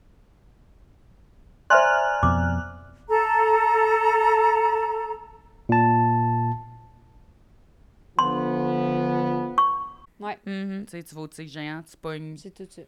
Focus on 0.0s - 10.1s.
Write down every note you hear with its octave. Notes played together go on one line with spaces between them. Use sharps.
C5 D5 E5 G#5 A#5 C6 F6 F#6
F2 B2 D6
A4 A#5
A#2 A5
D3 F3 B3 C6
C#6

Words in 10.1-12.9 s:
ouais, Mhm. Tu sais, tu vas au tigre géant, tu pognes tout